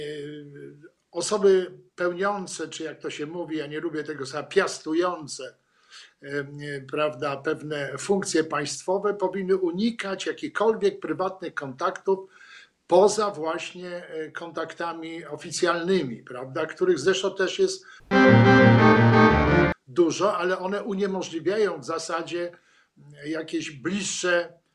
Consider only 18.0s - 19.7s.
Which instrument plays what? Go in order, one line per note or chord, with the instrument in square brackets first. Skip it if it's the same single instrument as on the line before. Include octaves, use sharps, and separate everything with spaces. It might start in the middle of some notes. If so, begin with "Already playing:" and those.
[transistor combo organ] G3 C4 G4
A#2
G3 C4 G4
A#2
A3 D#4 G4
A#2
A3 D#4 G4
D2
D3 F3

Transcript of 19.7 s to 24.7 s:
dużo, ale one uniemożliwiają w zasadzie jakieś bliższe,